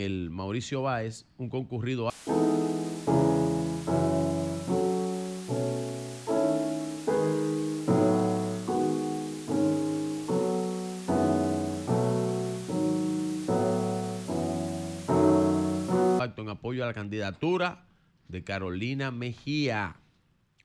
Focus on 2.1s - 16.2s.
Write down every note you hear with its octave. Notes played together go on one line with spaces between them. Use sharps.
E3 G#3 B3 D#4 A4
E2 C#3 E3 G#3
F#2 C#3 E3
F#3 C#4 F#4 A4
B2 A3 C#4
D#3 A3 C#4 E4 A4
D#3 G#3 D#4 G#4 B4
A2 F#3 B3 D#4
D#3 G#3 B3 F#4
G#2 D#3 G#3 C#4
F#3 B3 F#4 A4
F#2 D#3 G#3 B3 E4
B2 F#3 A3
G#2 D#3 F#3
A2 F#3 B3
F#2 E3 B3
F#2 D#3 F#3 A3 D#4
F#3 B3 F#4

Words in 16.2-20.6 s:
acto en apoyo a la candidatura de Carolina Mejía.